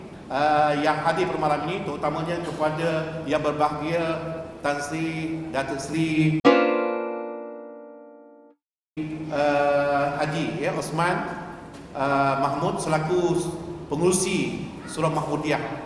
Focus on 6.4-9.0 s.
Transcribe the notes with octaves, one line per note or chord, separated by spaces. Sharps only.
A#3 C#4 D4 F4 B4 C5